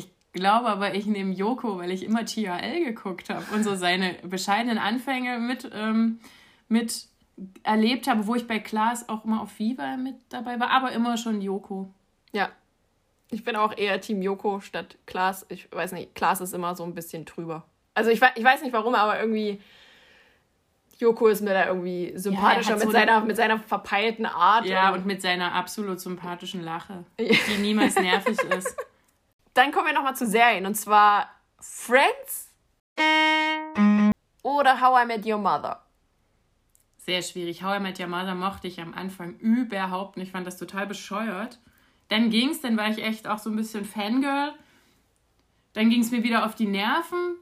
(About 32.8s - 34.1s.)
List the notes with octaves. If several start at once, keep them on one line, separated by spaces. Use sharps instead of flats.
D#4
G#3